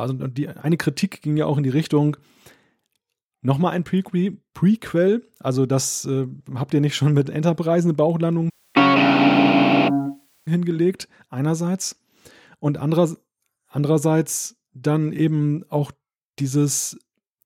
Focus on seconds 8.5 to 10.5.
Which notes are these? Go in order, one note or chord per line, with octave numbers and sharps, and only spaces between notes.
C#3 F#4 C#5
E2 G2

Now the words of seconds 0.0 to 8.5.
Also die, eine Kritik ging ja auch in die Richtung, Nochmal ein Prequel, Prequel, also das äh, habt ihr nicht schon mit Enterprise eine Bauchlandung